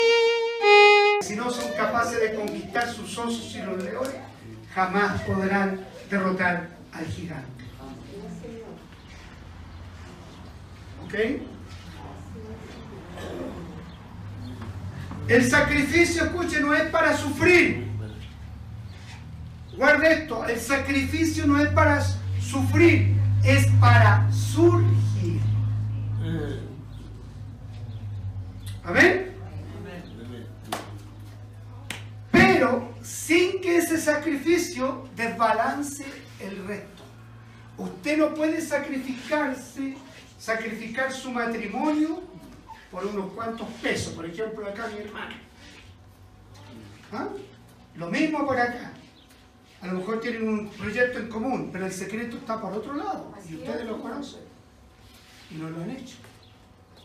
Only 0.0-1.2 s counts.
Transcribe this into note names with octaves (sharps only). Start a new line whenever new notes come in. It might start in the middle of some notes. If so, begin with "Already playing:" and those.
Already playing: A#4
G#4